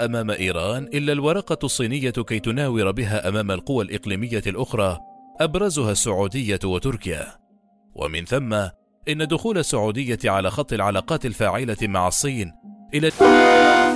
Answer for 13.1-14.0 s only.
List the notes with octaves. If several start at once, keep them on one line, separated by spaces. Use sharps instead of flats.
B3 D#4 F4 G4 B4 F5 F#5